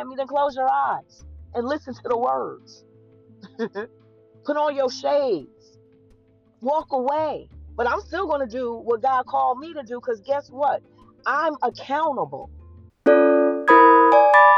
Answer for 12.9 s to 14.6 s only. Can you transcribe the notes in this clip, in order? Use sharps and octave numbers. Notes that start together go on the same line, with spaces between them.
C#4 F4 A4 D5
E4 A#4 C5 B5 D#6 G#6
D5 G#5
B5 D6 A6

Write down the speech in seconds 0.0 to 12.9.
at me, then close your eyes and listen to the words. Put on your shades. Walk away. But I'm still going to do what God called me to do because guess what? I'm accountable.